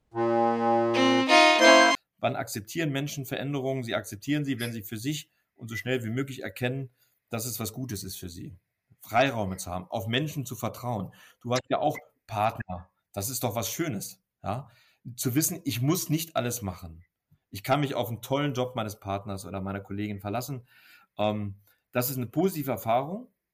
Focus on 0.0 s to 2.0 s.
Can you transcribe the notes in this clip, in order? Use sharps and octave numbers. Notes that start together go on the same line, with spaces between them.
A#2
C4
D#4 F4
A#3 C#4 E4 C5 C6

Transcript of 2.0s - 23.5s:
Wann akzeptieren Menschen Veränderungen? Sie akzeptieren sie, wenn sie für sich und so schnell wie möglich erkennen, dass es was Gutes ist für sie. Freiräume zu haben, auf Menschen zu vertrauen. Du hast ja auch Partner. Das ist doch was Schönes. Ja? Zu wissen, ich muss nicht alles machen. Ich kann mich auf einen tollen Job meines Partners oder meiner Kollegin verlassen. Ähm, das ist eine positive Erfahrung